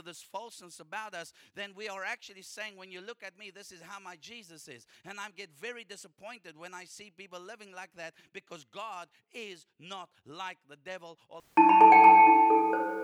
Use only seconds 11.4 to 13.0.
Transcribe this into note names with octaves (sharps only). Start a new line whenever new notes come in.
E4 A5
B5
A4 A5
G5
E4 A5
E4
A4
C5